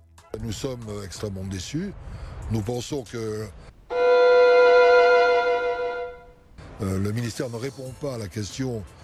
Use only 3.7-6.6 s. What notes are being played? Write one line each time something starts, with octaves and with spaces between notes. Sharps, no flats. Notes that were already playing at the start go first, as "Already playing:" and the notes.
B4 F5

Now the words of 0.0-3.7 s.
Nous sommes extrêmement déçus. Nous pensons que